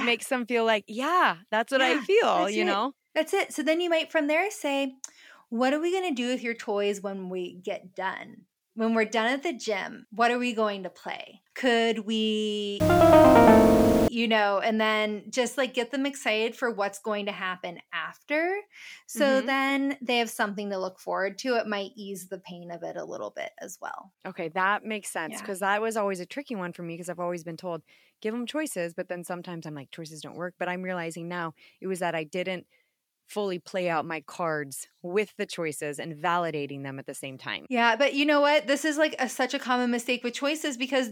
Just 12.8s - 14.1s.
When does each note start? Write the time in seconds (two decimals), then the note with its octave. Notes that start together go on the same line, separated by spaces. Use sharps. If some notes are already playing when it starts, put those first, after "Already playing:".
Already playing: G#2 F3 D#4 D#5
12.89 F4 F5
13.01 E4 E5
13.13 D#4 D#5
13.24 C4 C5
13.36 A#3 A#4
13.47 A3 A4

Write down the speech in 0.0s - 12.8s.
makes them feel like, yeah, that's what I feel, you it. know? That's it. So then you might from there say, What are we going to do with your toys when we get done? When we're done at the gym, what are we going to play? Could we,